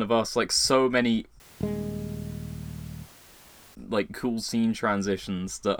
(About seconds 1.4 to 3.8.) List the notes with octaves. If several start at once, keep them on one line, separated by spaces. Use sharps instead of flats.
D#1 G#3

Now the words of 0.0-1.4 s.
of us, like so many